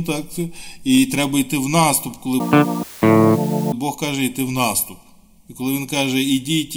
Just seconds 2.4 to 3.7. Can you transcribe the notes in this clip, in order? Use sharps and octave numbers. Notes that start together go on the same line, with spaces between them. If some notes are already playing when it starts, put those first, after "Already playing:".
Already playing: F3 A#3 D4
D3
A2 D3 F3 A3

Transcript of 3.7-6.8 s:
Бог каже йти в наступ. І коли він каже, ідіть